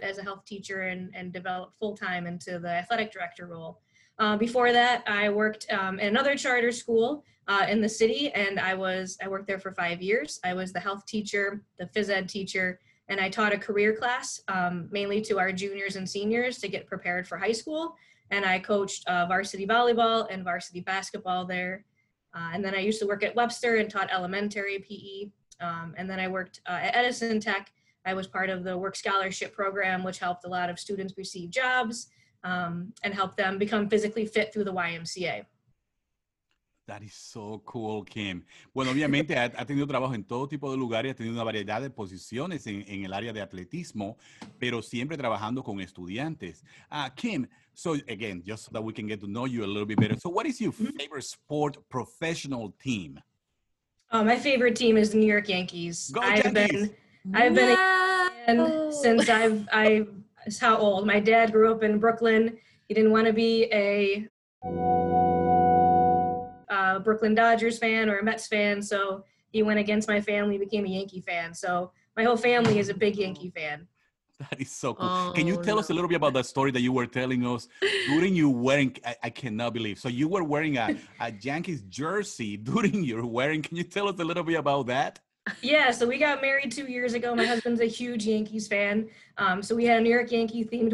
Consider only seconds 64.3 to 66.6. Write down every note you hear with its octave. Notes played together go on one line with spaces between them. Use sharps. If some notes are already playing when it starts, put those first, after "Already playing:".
G1 F2 B4 F#5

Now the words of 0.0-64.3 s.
as a health teacher and, and developed full time into the athletic director role. Uh, before that, I worked um, in another charter school uh, in the city, and I was I worked there for five years. I was the health teacher, the phys ed teacher, and I taught a career class um, mainly to our juniors and seniors to get prepared for high school. And I coached uh, varsity volleyball and varsity basketball there. Uh, and then I used to work at Webster and taught elementary PE. Um, and then I worked uh, at Edison Tech. I was part of the work scholarship program, which helped a lot of students receive jobs um, and help them become physically fit through the YMCA. That is so cool, Kim. Bueno, obviamente ha, ha, tenido trabajo en todo tipo de lugares, ha tenido una variedad de posiciones en, en el área de atletismo, pero siempre trabajando con estudiantes. Uh, Kim, so again, just so that we can get to know you a little bit better. So, what is your Mm-hmm. favorite sport professional team? Oh, my favorite team is the New York Yankees. Go I've Yankees! been I've been a fan since I've I is how old. My dad grew up in Brooklyn. He didn't want to be a